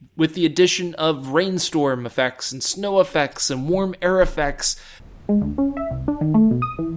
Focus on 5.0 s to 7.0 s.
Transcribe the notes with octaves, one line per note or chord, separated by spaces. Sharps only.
G#3
D2
C#4
E5
C2
D4
D#3
A3
B2
D#6
E3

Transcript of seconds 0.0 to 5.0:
with the addition of rainstorm effects and snow effects and warm air effects,